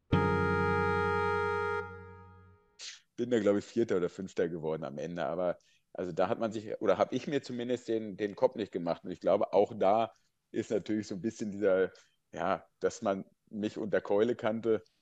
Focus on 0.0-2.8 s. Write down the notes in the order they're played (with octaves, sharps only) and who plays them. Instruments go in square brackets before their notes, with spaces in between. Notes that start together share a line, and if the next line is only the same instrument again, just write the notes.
[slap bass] F#2 D3 F3 [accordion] G#4 A#4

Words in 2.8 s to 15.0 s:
bin da, glaube ich, Vierter oder Fünfter geworden am Ende. Aber also da hat man sich, oder habe ich mir zumindest den, den Kopf nicht gemacht. Und ich glaube, auch da ist natürlich so ein bisschen dieser, ja, dass man mich unter Keule kannte,